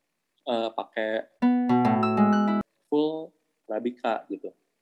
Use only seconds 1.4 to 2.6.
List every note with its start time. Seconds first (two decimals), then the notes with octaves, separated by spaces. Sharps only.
1.42 B3
1.69 B2
1.85 A2
2.03 E6
2.17 G#3
2.33 F#6
2.47 E4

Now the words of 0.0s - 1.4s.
eh, pakai